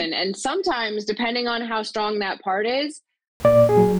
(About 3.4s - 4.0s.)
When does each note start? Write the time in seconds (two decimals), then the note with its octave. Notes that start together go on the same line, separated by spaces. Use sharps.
3.45 A#2 D5
3.69 G#4
3.77 F#3